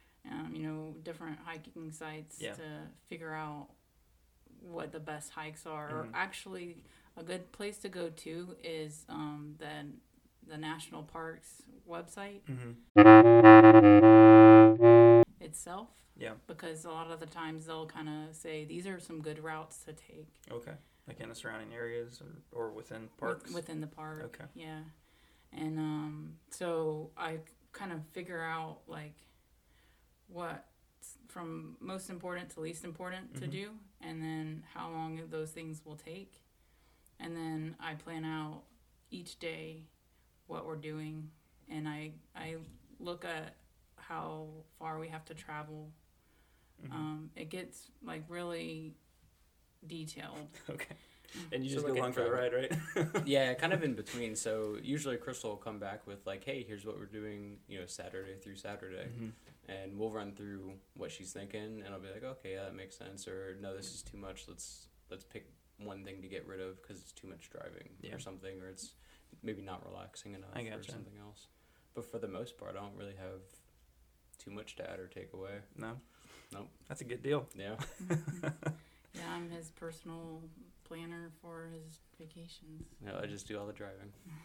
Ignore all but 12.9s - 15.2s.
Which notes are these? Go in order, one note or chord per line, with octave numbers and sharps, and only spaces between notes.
G#2
A2
A#2
A2
A2
A2
G#2
A2
A#2